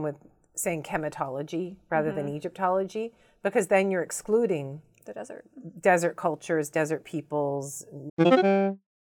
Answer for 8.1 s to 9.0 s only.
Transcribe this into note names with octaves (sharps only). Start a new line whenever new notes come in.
E3
F3
C4
F#4
G3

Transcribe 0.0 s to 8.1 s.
with saying Kemetology rather mm-hmm. than Egyptology because then you're excluding the desert, desert cultures, desert peoples,